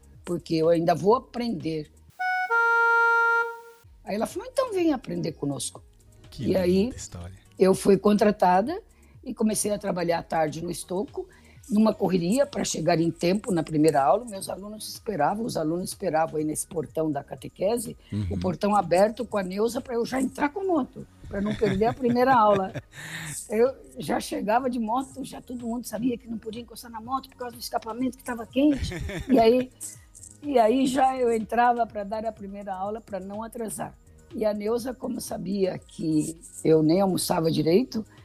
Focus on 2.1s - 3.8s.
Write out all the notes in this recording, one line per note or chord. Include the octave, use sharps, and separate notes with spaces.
F#5
A#4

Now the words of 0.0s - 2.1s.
porque eu ainda vou aprender.